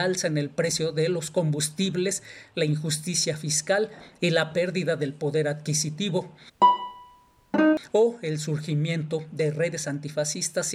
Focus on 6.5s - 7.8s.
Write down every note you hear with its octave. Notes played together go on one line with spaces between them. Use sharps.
B5
D4 D#4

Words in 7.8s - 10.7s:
o el surgimiento de redes antifascistas